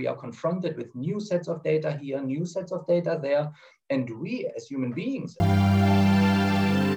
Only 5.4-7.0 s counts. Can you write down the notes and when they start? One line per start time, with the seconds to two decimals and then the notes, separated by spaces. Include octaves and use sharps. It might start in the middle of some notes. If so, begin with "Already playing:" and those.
Already playing: G2 E3 G3 F5 G5
5.73 A5
6.60 D3 G3 C4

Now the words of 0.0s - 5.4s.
we are confronted with new sets of data here, new sets of data there. And we as human beings,